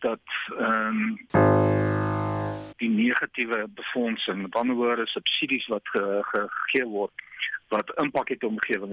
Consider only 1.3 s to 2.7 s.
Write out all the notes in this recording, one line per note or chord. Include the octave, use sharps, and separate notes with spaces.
G#1